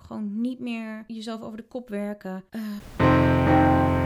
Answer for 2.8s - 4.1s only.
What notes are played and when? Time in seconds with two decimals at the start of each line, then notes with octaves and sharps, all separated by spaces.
3.00 F2 C3 D#3 C4
3.46 F2 C3 D#3 C4